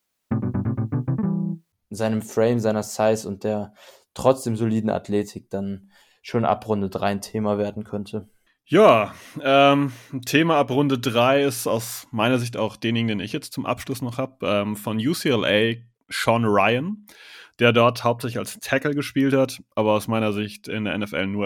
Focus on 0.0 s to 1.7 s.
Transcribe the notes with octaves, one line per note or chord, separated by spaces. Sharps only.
A2 C3
G2 B2
G2 B2
A2 C3
A2 C3
B2 D3
C3 E3
A3
E3 G3